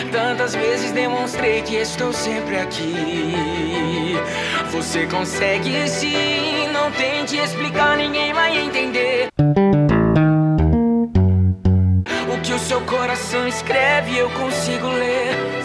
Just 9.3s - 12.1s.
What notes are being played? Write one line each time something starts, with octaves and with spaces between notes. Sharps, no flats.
D3
G3
D3
A1
D#3
D#2
A#3
F#2
F#2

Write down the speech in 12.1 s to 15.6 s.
O que o seu coração escreve, eu consigo ler.